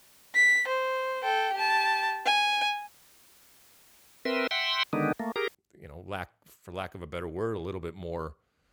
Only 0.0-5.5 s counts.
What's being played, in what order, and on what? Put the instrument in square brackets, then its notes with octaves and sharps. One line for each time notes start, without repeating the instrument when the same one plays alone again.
[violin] B6
C5
A4 G5
G4 A5
G#5
[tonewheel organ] C4 A#4 B4 E5 C6
E5 F#5 G5 C6
D3 D#3 G#3 B3 D4 D#4
A3 A#3
G4 G#4 A#4 A#5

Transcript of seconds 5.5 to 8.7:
you know, lack for lack of a better word, a little bit more